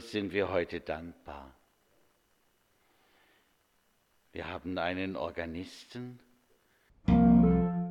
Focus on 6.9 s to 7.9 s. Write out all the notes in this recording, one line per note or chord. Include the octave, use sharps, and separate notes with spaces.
C2 F3 A#3
A4